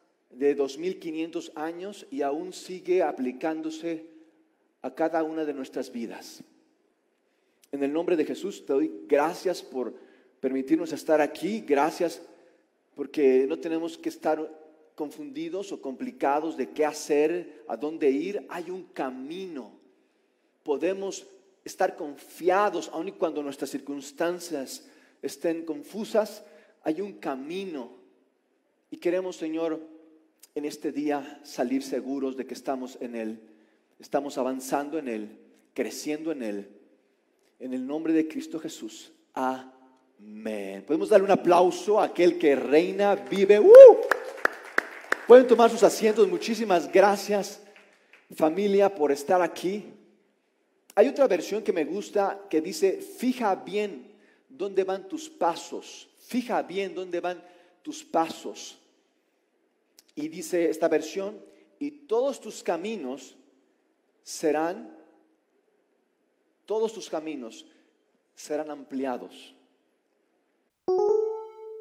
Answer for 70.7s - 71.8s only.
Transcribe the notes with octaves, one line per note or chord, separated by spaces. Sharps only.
F#4
G#4
A4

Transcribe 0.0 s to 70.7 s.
de 2.500 años y aún sigue aplicándose a cada una de nuestras vidas. En el nombre de Jesús te doy gracias por permitirnos estar aquí, gracias porque no tenemos que estar confundidos o complicados de qué hacer, a dónde ir. Hay un camino. Podemos estar confiados, aun y cuando nuestras circunstancias estén confusas, hay un camino. Y queremos, Señor, en este día salir seguros de que estamos en Él, estamos avanzando en Él, creciendo en Él. En el nombre de Cristo Jesús. Amén. Podemos darle un aplauso a aquel que reina, vive. ¡Uh! Pueden tomar sus asientos. Muchísimas gracias, familia, por estar aquí. Hay otra versión que me gusta que dice, fija bien dónde van tus pasos, fija bien dónde van tus pasos. Y dice esta versión, y todos tus caminos serán, todos tus caminos serán ampliados.